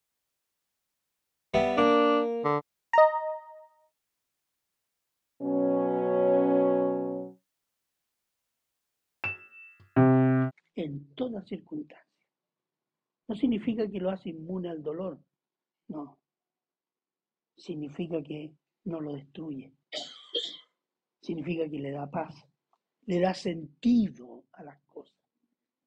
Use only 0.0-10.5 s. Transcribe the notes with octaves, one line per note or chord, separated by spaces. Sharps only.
G3 B3 E5
A#3 D4
D3
D#5 A#5
B2 F#3 C#4
E7
C3